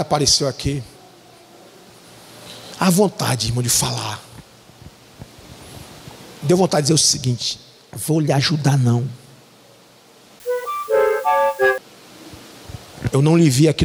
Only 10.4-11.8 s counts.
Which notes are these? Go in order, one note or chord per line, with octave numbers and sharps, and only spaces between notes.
B4
D6
G#4 A4 C5 C#5
C#5 F#5 A5 D6
G4 C5 G#6